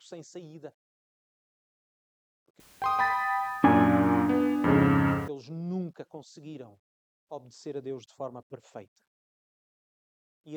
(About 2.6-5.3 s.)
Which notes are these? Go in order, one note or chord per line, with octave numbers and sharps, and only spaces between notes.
G5 C6 D#6
G5 B5 A6
F#2 A#2 D4 G#5
B3
F2 G#2 C#3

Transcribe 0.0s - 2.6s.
sem saída. Porque